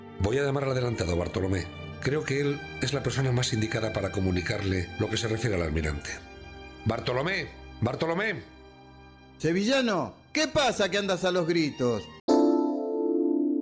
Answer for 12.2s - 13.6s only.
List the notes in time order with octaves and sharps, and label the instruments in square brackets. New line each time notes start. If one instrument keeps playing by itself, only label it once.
[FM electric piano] C4 D4 E4 F4 A4